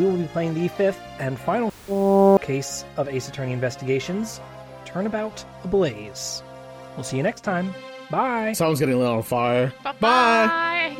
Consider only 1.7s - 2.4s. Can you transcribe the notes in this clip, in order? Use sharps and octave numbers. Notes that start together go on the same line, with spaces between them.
G3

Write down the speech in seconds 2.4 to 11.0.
case of Ace Attorney Investigations Turnabout Ablaze. We'll see you next time. Bye. Someone's getting lit on fire. Bye-bye.